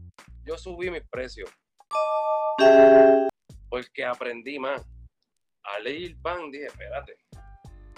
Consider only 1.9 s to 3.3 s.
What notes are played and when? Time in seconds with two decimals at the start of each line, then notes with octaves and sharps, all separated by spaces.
1.91 D#5 A5 D6
2.59 C#4 G4 G#4 E5 G5